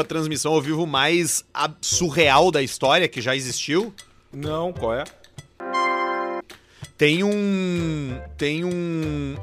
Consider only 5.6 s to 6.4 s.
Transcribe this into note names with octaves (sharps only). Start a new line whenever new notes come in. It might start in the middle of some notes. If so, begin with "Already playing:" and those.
Already playing: G3 C4 F4
C6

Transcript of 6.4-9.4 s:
Tem um. Tem um.